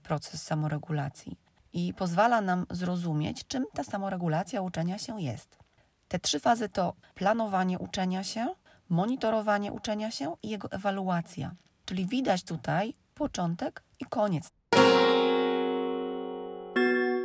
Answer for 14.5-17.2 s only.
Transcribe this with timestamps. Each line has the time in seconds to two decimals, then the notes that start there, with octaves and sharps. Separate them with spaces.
14.73 F#3 C4 G#4 A#4 A#5
16.76 B3 F#4 A6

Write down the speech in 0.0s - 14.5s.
proces samoregulacji i pozwala nam zrozumieć, czym ta samoregulacja uczenia się jest. Te trzy fazy to planowanie uczenia się, monitorowanie uczenia się i jego ewaluacja. Czyli widać tutaj początek i koniec